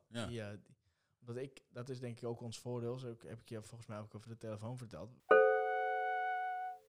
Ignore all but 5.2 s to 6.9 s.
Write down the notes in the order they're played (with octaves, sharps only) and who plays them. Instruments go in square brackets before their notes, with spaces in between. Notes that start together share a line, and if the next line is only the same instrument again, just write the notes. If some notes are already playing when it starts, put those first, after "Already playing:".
[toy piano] A4 C5 [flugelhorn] F#5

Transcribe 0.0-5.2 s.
Ja. Die, die- omdat ik, dat is denk ik ook ons voordeel. Zo heb ik je volgens mij ook over de telefoon verteld.